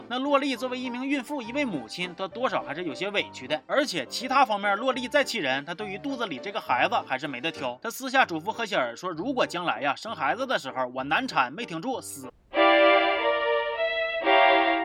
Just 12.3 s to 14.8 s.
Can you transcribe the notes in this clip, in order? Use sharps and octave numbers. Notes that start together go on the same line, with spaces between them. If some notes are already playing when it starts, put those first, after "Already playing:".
E4 G4 D5 F5
A#4 D5
E5
E4 G4 C#5 F5 A#5